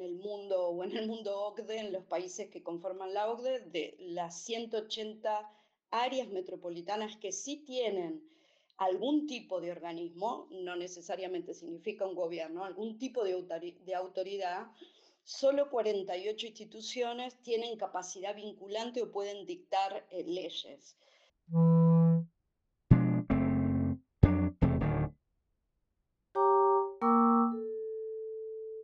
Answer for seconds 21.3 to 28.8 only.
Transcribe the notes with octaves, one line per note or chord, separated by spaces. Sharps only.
E3
B2 F3 G#3 D4
F#1 A3 C4
F2 F#3 D4
E1 E2 C3 A3
D1 D2 A2 D#3
G4 C#5 G5 A#5 D6
A#3 A#4 G5 C#6 D6 E6
A4